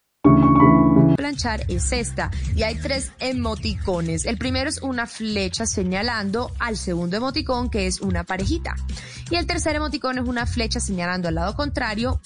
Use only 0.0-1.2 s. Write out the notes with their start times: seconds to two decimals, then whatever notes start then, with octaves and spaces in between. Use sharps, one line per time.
0.24 D2 C#3 E3 C#6
0.43 C#6
0.55 C#6
0.60 D2 C#3 E3 B5
0.96 C#3 E3